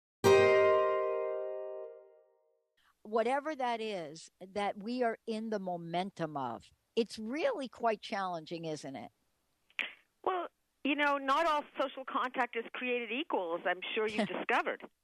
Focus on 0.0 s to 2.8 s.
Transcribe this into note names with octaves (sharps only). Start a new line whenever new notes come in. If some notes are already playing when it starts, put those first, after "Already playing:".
G4 A#4 C5 D#5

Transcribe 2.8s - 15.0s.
whatever that is, that we are in the momentum of? It's really quite challenging, isn't it? Well, you know, not all social contact is created equal, as I'm sure you've discovered.